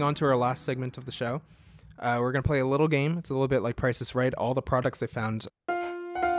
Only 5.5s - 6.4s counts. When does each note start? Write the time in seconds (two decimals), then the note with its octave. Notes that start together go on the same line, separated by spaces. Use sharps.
5.68 F4 F5
6.15 F#5
6.23 F4 F5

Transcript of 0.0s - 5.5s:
on to our last segment of the show. Uh, we're gonna play a little game. It's a little bit like Price is Right. All the products I found